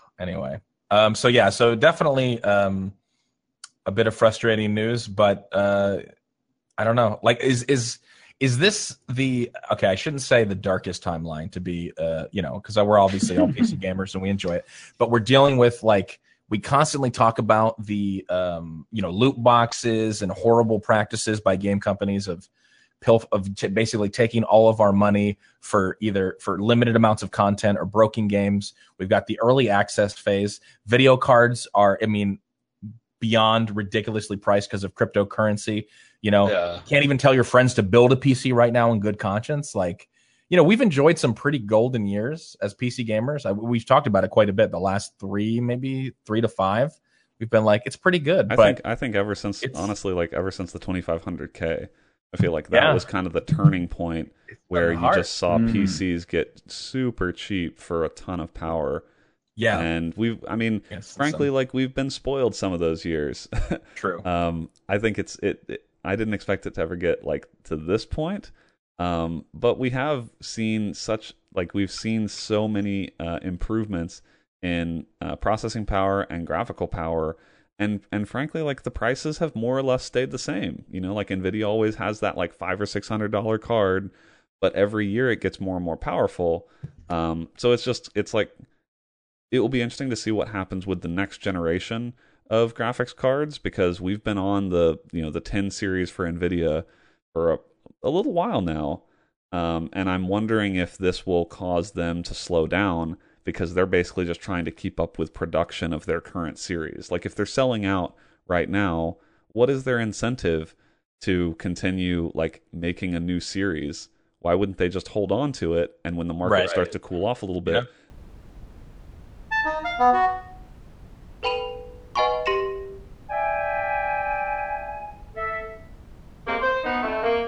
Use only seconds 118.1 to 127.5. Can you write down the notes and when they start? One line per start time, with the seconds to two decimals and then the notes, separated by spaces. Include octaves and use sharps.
119.51 A5
119.65 D#4
119.85 F5
119.99 B3
120.13 F#4
121.43 A4 B4 G5 B5 D#7 F7
122.15 B4 D#5 F#5 G#5 B5 C#6
122.46 G4 C6 A#6 C#7 E7
123.30 D5 E5 G5 G#5
125.36 A4 E5
126.47 C3 G#3 A#3
126.62 C5
126.84 B3 D#4
127.03 F2 A3
127.23 A#3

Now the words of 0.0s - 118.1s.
anyway. Um so yeah so definitely um a bit of frustrating news but uh i don't know. Like is is is this the okay i shouldn't say the darkest timeline to be uh you know because we're obviously all pc gamers and we enjoy it but we're dealing with like we constantly talk about the um, you know loot boxes and horrible practices by game companies of pilf of t- basically taking all of our money for either for limited amounts of content or broken games. We've got the early access phase. Video cards are, I mean, beyond ridiculously priced because of cryptocurrency. You know, Yeah. can't even tell your friends to build a PC right now in good conscience. Like, you know, we've enjoyed some pretty golden years as PC gamers. I, we've talked about it quite a bit. The last three, maybe three to five, we've been like, it's pretty good. I but think I think ever since honestly, like ever since the 2500K, I feel like that Yeah. was kind of the turning point where you just saw Mm. PCs get super cheap for a ton of power. yeah, And we've, I mean, Yes, frankly, some- like we've been spoiled some of those years. true. um, I think it's it, it. I didn't expect it to ever get like to this point, um, but we have seen such like we've seen so many uh, improvements in uh, processing power and graphical power, and and frankly, like the prices have more or less stayed the same. You know, like Nvidia always has that like five or six hundred dollar card, but every year it gets more and more powerful. Um, so it's just it's like it will be interesting to see what happens with the next generation of graphics cards because we've been on the you know the 10 series for Nvidia for a, a little while now, um, and I'm wondering if this will cause them to slow down because they're basically just trying to keep up with production of their current series. Like if they're selling out right now, what is their incentive to continue like making a new series? Why wouldn't they just hold on to it and when the market Right. starts to cool off a little bit, Yeah.